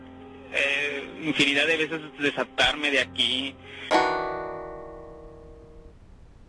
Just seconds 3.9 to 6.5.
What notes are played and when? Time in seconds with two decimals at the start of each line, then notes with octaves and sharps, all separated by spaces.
3.91 D#3 E3 D4 F#4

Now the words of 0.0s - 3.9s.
Eh, infinidad de veces desatarme de aquí.